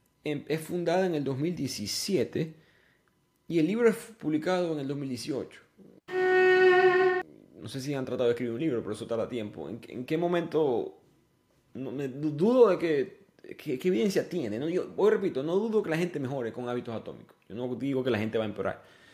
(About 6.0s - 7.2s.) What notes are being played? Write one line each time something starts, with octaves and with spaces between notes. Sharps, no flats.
F#4